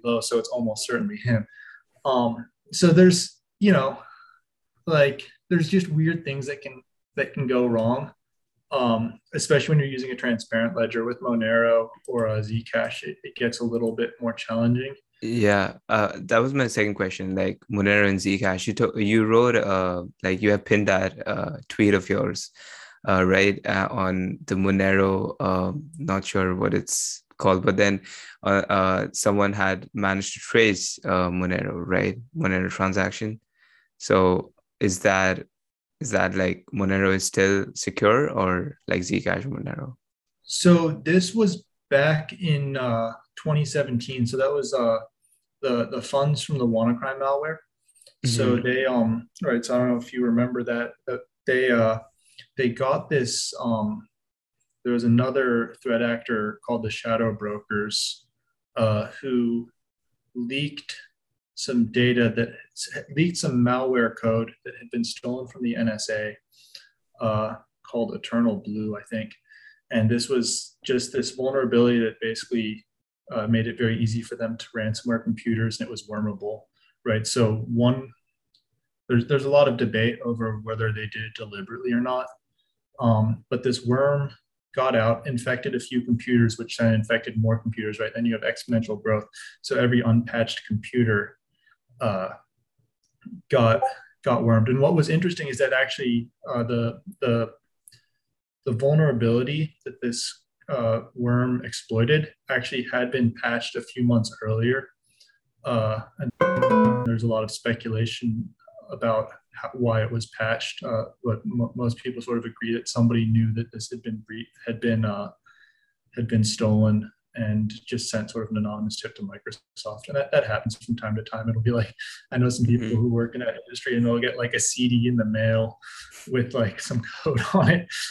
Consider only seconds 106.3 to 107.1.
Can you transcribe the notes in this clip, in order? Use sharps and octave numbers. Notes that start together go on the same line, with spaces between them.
F#3 C5
B2
C5
A3 B4
B2